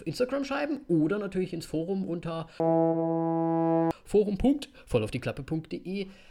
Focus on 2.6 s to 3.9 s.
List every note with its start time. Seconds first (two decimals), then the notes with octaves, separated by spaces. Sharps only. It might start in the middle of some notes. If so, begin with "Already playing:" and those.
Already playing: E3
2.94 E3